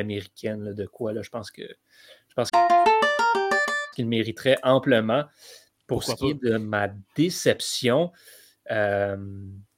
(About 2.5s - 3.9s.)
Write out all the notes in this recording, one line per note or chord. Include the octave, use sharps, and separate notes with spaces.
F4 A#5
F4
A4
D5
A#4
G4
D5
D5